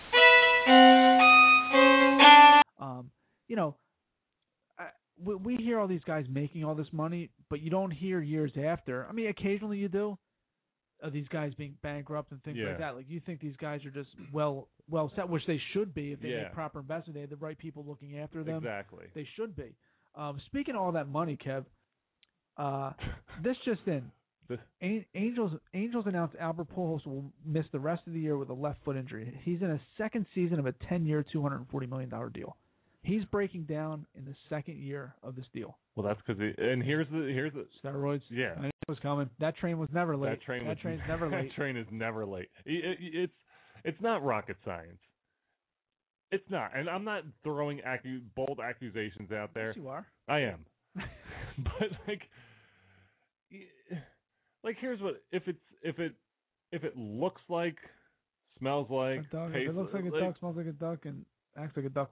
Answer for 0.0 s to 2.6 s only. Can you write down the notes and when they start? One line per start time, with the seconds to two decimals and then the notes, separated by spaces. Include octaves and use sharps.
0.13 B4 E5
0.66 C4 F#5
1.19 D#6
1.71 C#4 C5
2.19 D4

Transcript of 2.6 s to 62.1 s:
Um, you know, we, we hear all these guys making all this money, but you don't hear years after. I mean, occasionally you do. Of these guys being bankrupt and things Yeah. like that. Like you think these guys are just well well set, which they should be if they Yeah. make proper investment. They have the right people looking after them. Exactly. They should be. Um, speaking of all that money, Kev, uh, this just in. Angels Angels announced Albert Pujols will miss the rest of the year with a left foot injury. He's in a second season of a 10-year, 240 million dollar deal. He's breaking down in the second year of this deal. well, that's because and here's the here's the Steroids. Yeah. I knew it was coming. That train was never late. that train That was, train's never late. That train is never late. It- it- it's it's not rocket science. It's not, and I'm not throwing accu- bold accusations out there. Yes, you are. I am, but like, like here's what if it's if it if it looks like, smells like, A duck. If it looks like a duck, smells like a duck, and acts like a duck.